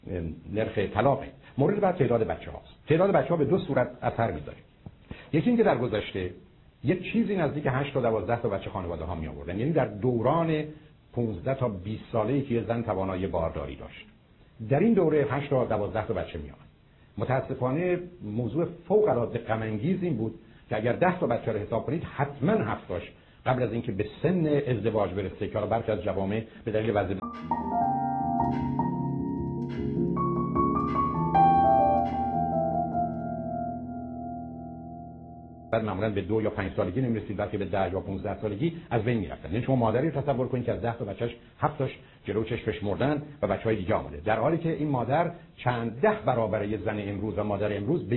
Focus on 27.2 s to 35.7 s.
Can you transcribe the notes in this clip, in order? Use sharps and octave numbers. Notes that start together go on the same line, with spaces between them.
A#3 D6
E2
A#5
G3 A5
F5
C#3 G5
A#3
E2
C#2 A#5
C#2
F3 A#5
C#3
C#2
C#2
A#3
C#2
F3
C#3 C#6
A#3 C#6
C#2 C#6
E1 D6
E1 C#6
E3 A5
E2 G5
E1
E5
E1
D5
A#3 F5
E1 G5
E3 F5
E2 E5
A#3 F5
E1 F5